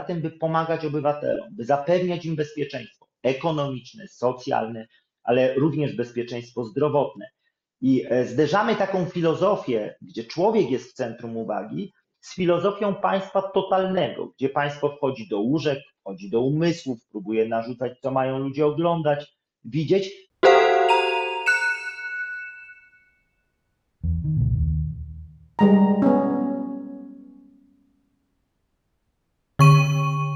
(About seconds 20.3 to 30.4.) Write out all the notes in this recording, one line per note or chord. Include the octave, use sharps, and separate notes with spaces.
F#4 G4 A4 C5 F5 F#5
A#5 D#7 F7
F#6 C#7 E7
E2
D#3
C#2 A#2
D#2
G3 G#3 A#5
B3 C#4
D3 C#6 D#7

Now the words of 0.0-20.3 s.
tym, by pomagać obywatelom, by zapewniać im bezpieczeństwo ekonomiczne, socjalne, ale również bezpieczeństwo zdrowotne. I e, zderzamy taką filozofię, gdzie człowiek jest w centrum uwagi, z filozofią państwa totalnego, gdzie państwo wchodzi do łóżek, wchodzi do umysłów, próbuje narzucać, co mają ludzie oglądać, widzieć.